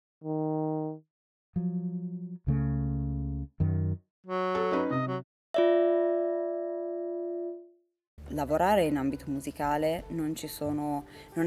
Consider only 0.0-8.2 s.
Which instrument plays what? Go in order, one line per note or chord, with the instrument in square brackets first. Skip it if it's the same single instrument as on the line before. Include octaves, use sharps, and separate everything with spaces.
[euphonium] D#3
[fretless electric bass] F3 F#3
C#2 C#3 A3
F#2 D#3
[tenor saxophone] F#3
[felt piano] A4
C#4 D#4 B4
[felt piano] C3 [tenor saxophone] D#5
[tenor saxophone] F#3
[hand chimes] F4 D5 E5